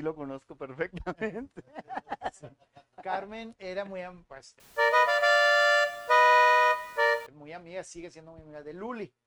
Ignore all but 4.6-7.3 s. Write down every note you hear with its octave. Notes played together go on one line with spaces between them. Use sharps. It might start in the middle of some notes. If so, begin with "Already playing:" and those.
A#4 D5
B4 D#5
D5 F5
D5 F5
B4 D#5
A#4 D5